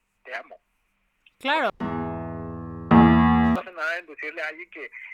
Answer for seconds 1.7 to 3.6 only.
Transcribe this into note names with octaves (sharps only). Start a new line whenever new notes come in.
E2 G#2
E2 A#3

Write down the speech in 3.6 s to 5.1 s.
No pasa nada en decirle a alguien que,